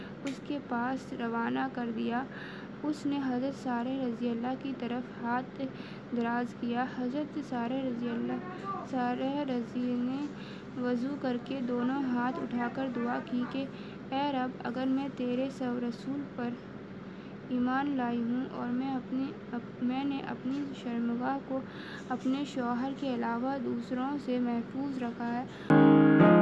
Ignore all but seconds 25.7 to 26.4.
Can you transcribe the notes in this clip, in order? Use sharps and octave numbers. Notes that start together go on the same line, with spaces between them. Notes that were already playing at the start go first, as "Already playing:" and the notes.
Already playing: D#3 G#3 C#4
F3 G#3 D#4